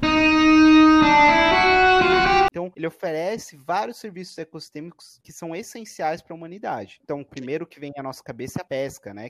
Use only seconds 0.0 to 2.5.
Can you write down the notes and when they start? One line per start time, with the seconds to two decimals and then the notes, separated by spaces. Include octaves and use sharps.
0.03 D#4
1.02 D4
1.28 E4
1.52 F#4
2.01 F4
2.14 F#4
2.26 G4